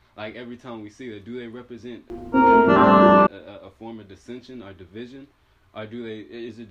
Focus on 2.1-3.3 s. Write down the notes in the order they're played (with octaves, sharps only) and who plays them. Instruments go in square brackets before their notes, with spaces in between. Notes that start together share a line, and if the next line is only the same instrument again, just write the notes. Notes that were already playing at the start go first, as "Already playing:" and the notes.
Already playing: [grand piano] F4
[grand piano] C4 [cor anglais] A#4
[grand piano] A3
[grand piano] G3 [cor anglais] D4
[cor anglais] C4
D4
[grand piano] F3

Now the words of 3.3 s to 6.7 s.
a, a form of dissension or division, or do they? Is it